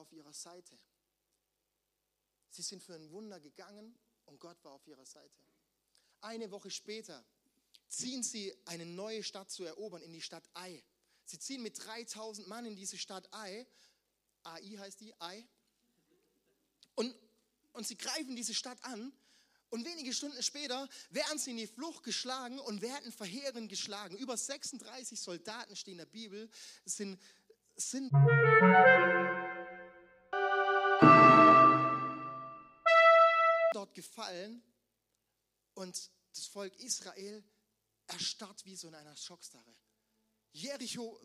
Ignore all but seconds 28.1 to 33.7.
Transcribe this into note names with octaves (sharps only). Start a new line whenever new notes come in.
C#3
A#4
A4
F#3
F#5
C5
F4
G4 D5 F#5
C3 D#3 A3 E4 C#5 E5 D6
E5